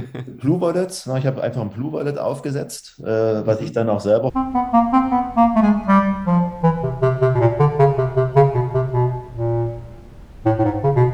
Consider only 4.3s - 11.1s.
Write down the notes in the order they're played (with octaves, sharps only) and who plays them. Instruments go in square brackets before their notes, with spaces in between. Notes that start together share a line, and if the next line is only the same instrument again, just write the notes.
[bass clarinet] C4
B3
A#3
C4
B3
A#3
A3
G#3
G3
F3
E3
C3
C3
C3
B2
A#2
D3
C#3
C3
C3
C#3
B2
C3
B2
A#2
A2
A2
G#2
C#3
B2